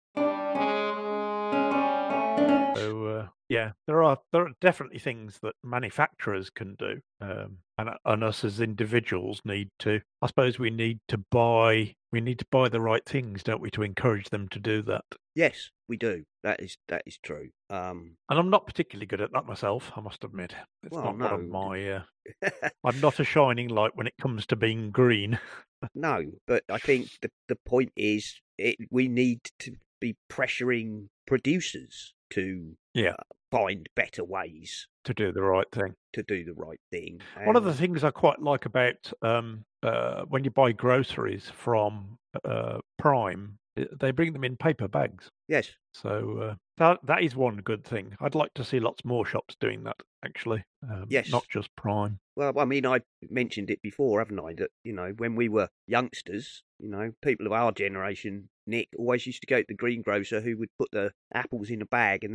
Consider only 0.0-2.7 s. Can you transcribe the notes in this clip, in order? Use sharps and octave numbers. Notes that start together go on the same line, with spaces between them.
G3 D4
G#3 C#4
G#3
C#4
G3 C#4
A3 C#4
D4
C#4